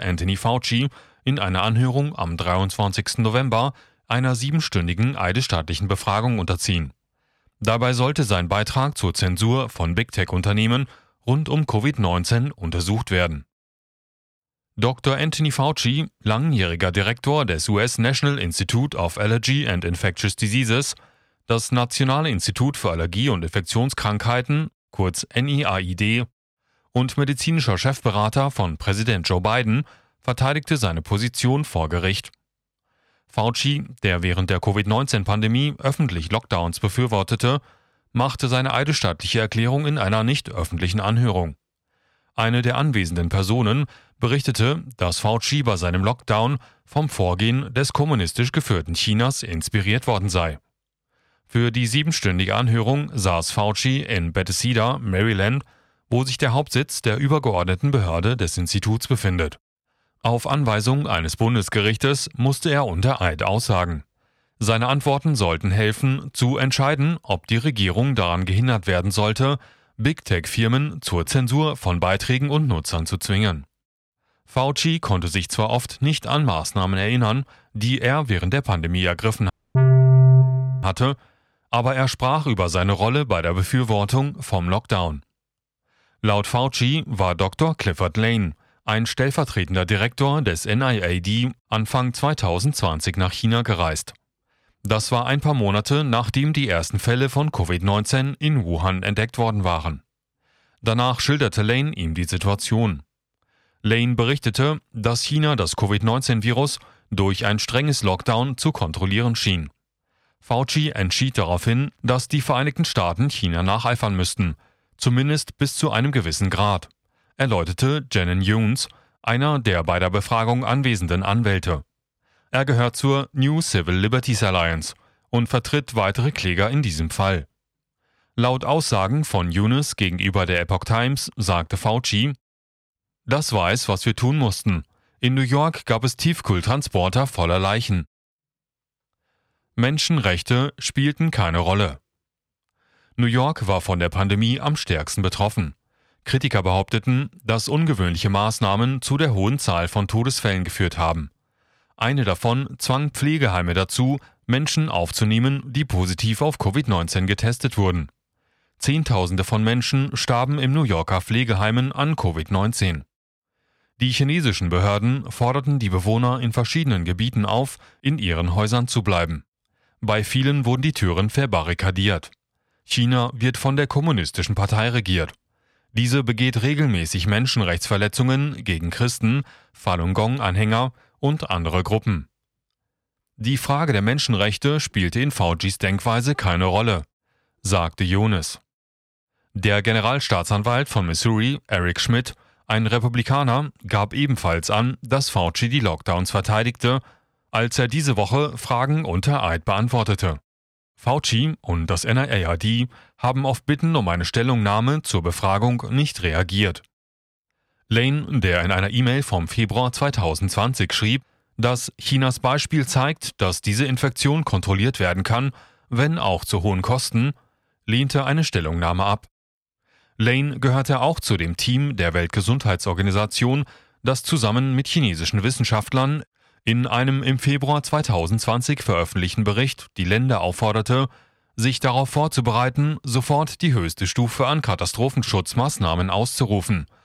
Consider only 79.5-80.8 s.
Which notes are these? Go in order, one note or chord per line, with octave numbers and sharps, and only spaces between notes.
C3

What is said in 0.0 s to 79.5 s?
Anthony Fauci in einer Anhörung am 23. November einer siebenstündigen eidesstaatlichen Befragung unterziehen. Dabei sollte sein Beitrag zur Zensur von Big Tech-Unternehmen rund um Covid-19 untersucht werden. Dr. Anthony Fauci, langjähriger Direktor des US National Institute of Allergy and Infectious Diseases, das Nationale Institut für Allergie und Infektionskrankheiten, kurz NIAID, und medizinischer Chefberater von Präsident Joe Biden, verteidigte seine Position vor Gericht. Fauci, der während der Covid-19-Pandemie öffentlich Lockdowns befürwortete, machte seine eidesstattliche Erklärung in einer nicht öffentlichen Anhörung. Eine der anwesenden Personen berichtete, dass Fauci bei seinem Lockdown vom Vorgehen des kommunistisch geführten Chinas inspiriert worden sei. Für die siebenstündige Anhörung saß Fauci in Bethesda, Maryland, wo sich der Hauptsitz der übergeordneten Behörde des Instituts befindet. Auf Anweisung eines Bundesgerichtes musste er unter Eid aussagen. Seine Antworten sollten helfen, zu entscheiden, ob die Regierung daran gehindert werden sollte, Big Tech-Firmen zur Zensur von Beiträgen und Nutzern zu zwingen. Fauci konnte sich zwar oft nicht an Maßnahmen erinnern, die er während der Pandemie ergriffen